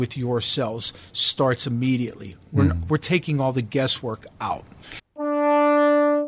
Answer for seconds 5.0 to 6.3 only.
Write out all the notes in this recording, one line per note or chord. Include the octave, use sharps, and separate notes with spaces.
D4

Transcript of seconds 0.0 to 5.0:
with your cells starts immediately. We're, mm. we're taking all the guesswork out.